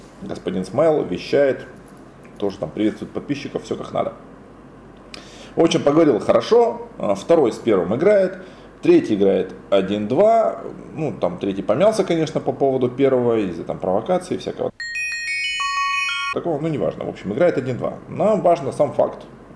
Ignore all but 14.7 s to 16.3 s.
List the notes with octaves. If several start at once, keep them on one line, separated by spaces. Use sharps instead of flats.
A#6
D#7
A#6
C#7
F#7
C#6
C#6
D#7
F6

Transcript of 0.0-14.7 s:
Господин Смайл вещает, тоже там приветствует подписчиков, все как надо. Общем, поговорил хорошо, второй с первым играет. Третий играет 1-2, ну там третий помялся, конечно, по поводу первого, из-за там провокации всякого